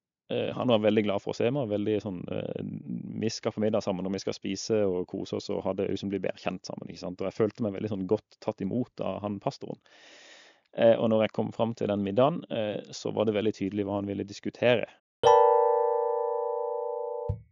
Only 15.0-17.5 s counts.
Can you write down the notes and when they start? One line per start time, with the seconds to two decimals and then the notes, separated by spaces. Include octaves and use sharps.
15.24 A#4 B4 D5 G5 A5 B5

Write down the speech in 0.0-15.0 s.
Uh, han var veldig glad for å se meg. veldig sånn, uh, Vi skal få middag sammen og vi skal spise og kose oss og ha det som blir bedre kjent sammen. ikke sant? Og jeg følte meg veldig sånn godt tatt imot av han pastoren. Uh, og når jeg kom fram til den middagen, så var det veldig tydelig hva han ville diskutere.